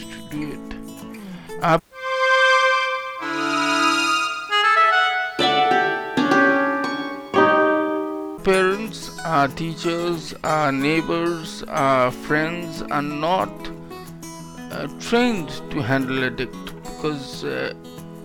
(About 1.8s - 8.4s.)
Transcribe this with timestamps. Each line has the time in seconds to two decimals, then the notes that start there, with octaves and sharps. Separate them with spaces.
1.91 C5 C6 D6 G6
3.20 D3 E4 D#6 F6
4.51 G#4
4.64 A4
4.76 E5
4.92 F#5
5.39 A4 D5 E5 F#5
5.71 G4
6.17 C#4 D4
6.31 G4
6.84 C#6
7.34 D#4 G4 C#5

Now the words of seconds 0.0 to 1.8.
to do it our